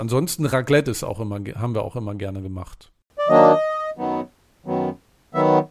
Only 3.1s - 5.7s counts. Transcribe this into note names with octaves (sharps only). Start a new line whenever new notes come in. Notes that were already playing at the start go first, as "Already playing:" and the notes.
D5
D#3 F#3 A#3 D4 D#5
F#2 D#3 F#3 B3
F#2 D#3 F#3 B3
D#3 F#3 B3 E5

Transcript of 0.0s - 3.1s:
Ansonsten Raclette ist auch immer, haben wir auch immer gerne gemacht.